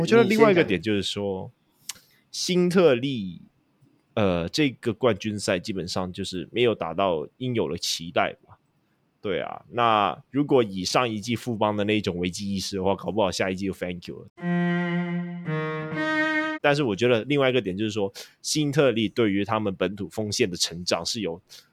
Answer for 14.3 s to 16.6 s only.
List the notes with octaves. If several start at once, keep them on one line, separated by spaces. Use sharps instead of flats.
F3
D#3
D#4